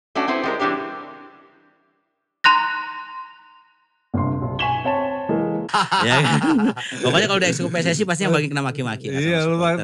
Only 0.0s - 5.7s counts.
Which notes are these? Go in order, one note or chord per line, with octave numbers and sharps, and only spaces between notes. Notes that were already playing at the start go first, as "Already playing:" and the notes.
A3 C#4 D4 F#4
B3 C4 E4 C5
G3 G#3 A#4
E3 G3 D4 G4 C#5
A#5 C6 F#6 A#6
G1 G2 C3 C6
B1
G#5 C#6 B6 E7 F#7 G7
C4 C#5 A5 E7
E3 G#3 A#3 G#4